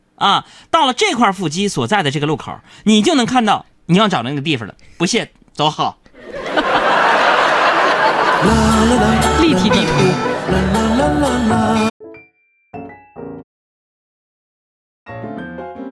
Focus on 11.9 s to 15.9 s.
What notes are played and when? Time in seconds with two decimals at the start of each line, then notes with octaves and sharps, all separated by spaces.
12.00 E4 A4
12.14 D7
12.73 A#1 F#2 A4 F5 E7
12.89 G#5 B6
13.16 A1 E2 C#3 G#4 A#4
15.06 A#1 C#5 F5 A5 A#6 E7
15.22 D3 A3 C4 C#4 F4
15.36 E2 F3 G6
15.58 F#4 C5 F5 G#5
15.75 G3 A#3 C4 C#4